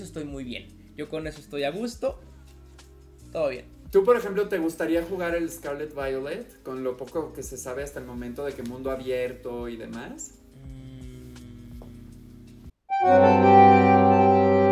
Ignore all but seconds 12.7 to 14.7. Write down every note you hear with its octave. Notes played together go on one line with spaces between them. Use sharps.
G5
G2 F#3 C4 F#4 F#5
A4 A5
G4 G5
A5
G4 G5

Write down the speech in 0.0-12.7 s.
estoy muy bien. Yo con eso estoy a gusto. Todo bien. ¿Tú, por ejemplo, te gustaría jugar el Scarlet Violet con lo poco que se sabe hasta el momento de que mundo abierto y demás? Mm,